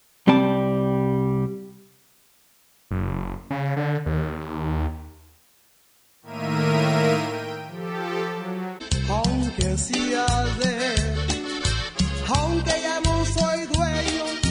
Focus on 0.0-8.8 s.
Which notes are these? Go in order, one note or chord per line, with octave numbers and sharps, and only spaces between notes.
C2 G3 C4 D5 A5
F#1
C#3
D3
D#2
A2 D#3 A#3 A#4 E5 D#7
G5
F3 G4 A4
F#3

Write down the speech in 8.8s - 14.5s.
aunque seas de. Aunque ya no soy dueño,